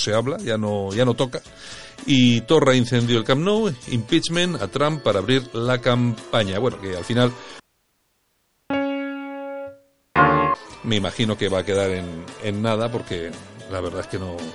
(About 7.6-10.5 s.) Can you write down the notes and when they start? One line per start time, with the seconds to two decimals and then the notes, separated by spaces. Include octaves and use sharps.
8.70 C#4 C#5
10.16 D#2 D3 C#4 F4 C6